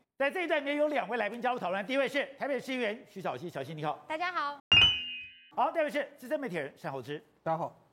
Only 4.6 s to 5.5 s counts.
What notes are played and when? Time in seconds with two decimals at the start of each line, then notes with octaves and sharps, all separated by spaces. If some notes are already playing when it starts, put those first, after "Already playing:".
4.72 F7
4.77 D#7
4.81 F#7